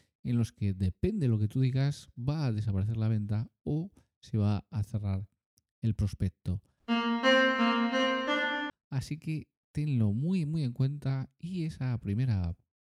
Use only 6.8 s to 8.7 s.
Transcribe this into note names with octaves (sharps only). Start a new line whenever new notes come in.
A#3
C4
A#3
C4
D4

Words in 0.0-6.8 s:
en los que depende de lo que tú digas va a desaparecer la venta o se va a cerrar el prospecto.